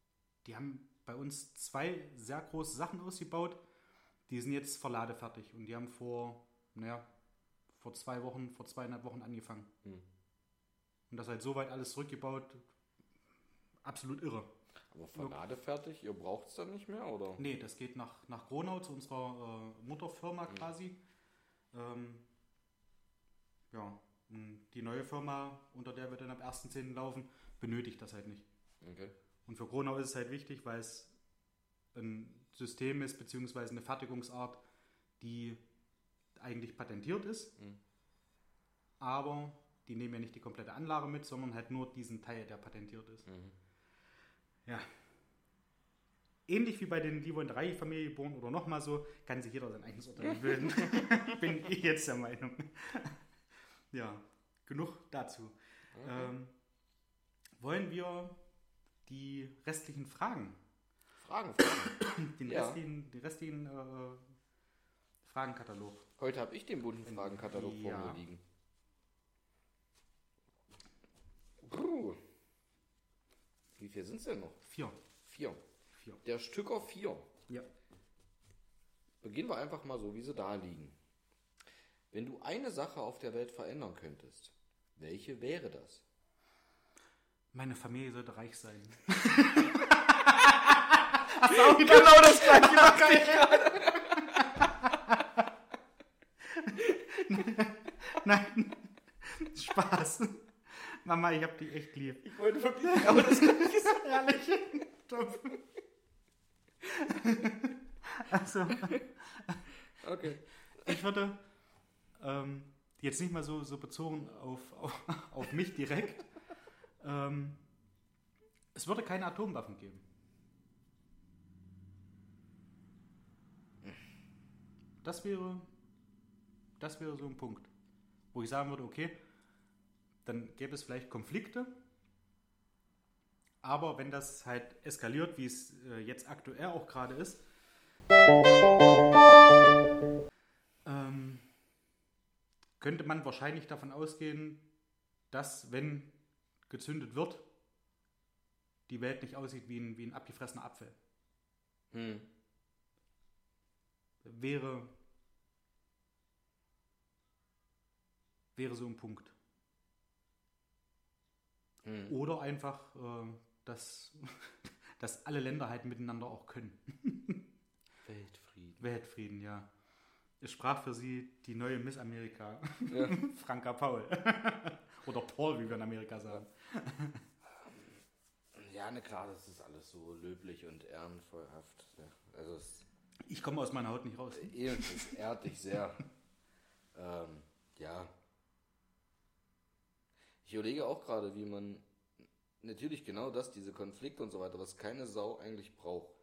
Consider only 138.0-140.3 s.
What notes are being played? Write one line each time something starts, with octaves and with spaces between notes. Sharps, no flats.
G3 E5
D3
D3 C5
G3
D3 C5
D3
D4 D5
D4
D3
D3
D4
D3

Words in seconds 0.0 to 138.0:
Die haben bei uns zwei sehr große Sachen ausgebaut. Die sind jetzt verladefertig und die haben vor, naja, vor zwei Wochen, vor zweieinhalb Wochen angefangen. Hm. Und das halt soweit alles zurückgebaut. Absolut irre. Aber Verlade fertig, ihr braucht es dann nicht mehr, oder? Nee, das geht nach, nach Gronau zu unserer äh, Mutterfirma quasi. Ähm, ja, die neue Firma, unter der wir dann ab 1.10. laufen, benötigt das halt nicht. Okay. Und für Gronau ist es halt wichtig, weil es ein System ist, beziehungsweise eine Fertigungsart, die eigentlich patentiert ist. Aber die nehmen ja nicht die komplette Anlage mit, sondern halt nur diesen Teil, der patentiert ist. Ja. Ähnlich wie bei den Livon 3 Familie geboren oder nochmal so, kann sich jeder sein eigenes Urteil bilden. Bin ich jetzt der Meinung. ja, genug dazu. Ähm, wollen wir die restlichen Fragen, Fragen, Fragen. den Ja. restlichen, den restlichen äh, Fragenkatalog. Heute habe ich den bunten Fragenkatalog vor Ja. mir liegen. Puh. Wie viel sind es denn noch? Vier. Vier. Vier. Der Stücker vier. Ja. Beginnen wir einfach mal so, wie sie da liegen. Wenn du eine Sache auf der Welt verändern könntest, welche wäre das? Meine Familie sollte reich sein. Genau das gleiche. Nein, Spaß. Mama, ich hab die echt lieb. Ich wollte wirklich genau das gleiche sagen. Ehrlich. Top. Also, Okay. ich würde ähm, jetzt nicht mal so, so bezogen auf, auf, auf mich direkt. Ähm, es würde keine Atomwaffen geben. Das wäre, das wäre so ein Punkt, wo ich sagen würde, okay, dann gäbe es vielleicht Konflikte, aber wenn das halt eskaliert, wie es äh, jetzt aktuell auch gerade ist,